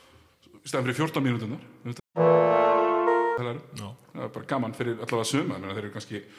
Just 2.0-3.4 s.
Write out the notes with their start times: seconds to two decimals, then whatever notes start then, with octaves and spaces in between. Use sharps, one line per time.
2.17 A#2 E3 A3
2.50 F4
3.07 A#4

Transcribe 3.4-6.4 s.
Já. það er bara gaman fyrir allavega suma þeir eru kannski,